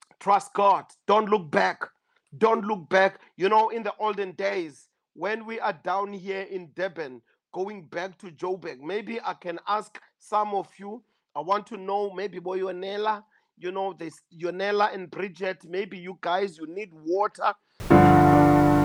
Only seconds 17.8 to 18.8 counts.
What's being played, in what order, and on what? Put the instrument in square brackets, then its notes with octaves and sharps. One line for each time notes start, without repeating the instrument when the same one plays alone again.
[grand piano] G2 [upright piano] D3 F3
[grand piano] D4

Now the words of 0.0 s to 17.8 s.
Trust God. Don't look back. Don't look back. You know, in the olden days, when we are down here in Durban, going back to Joburg, maybe I can ask some of you. I want to know maybe Boyonela, you know, this Yonela and Bridget, maybe you guys, you need water.